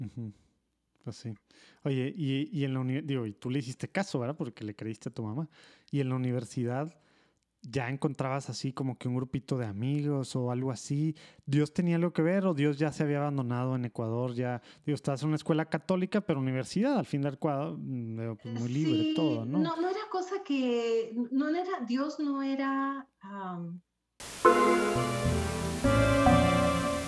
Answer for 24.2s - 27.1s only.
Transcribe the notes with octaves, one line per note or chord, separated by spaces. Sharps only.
G#3 B3 F4 A4 B4 F5
B2 D5
E2 G3 A3
A#1 A2 C#4 C5 D5 E5
E2 A#2 F3 B3